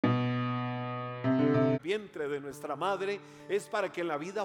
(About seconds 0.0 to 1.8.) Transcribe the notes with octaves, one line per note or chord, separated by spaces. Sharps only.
B2
C3
D3
C3